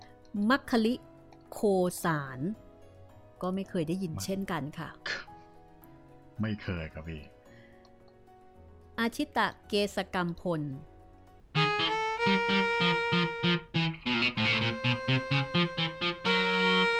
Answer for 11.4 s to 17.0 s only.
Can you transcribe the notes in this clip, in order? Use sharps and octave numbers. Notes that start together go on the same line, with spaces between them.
D#3 G#4
E3
A4
A#4
G3
G3
F3
F3
F3
E3
B2
A#2
B2
A2 C5
A#2
A2
A#2
B2
C3
C#3
F3
E3
F3
F#3 A#4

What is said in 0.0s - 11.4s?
มัคคลิโคสารก็ไม่เคยได้ยินเช่นกันค่ะไม่เคยครับพี่อาชิตะเกสกรรมพล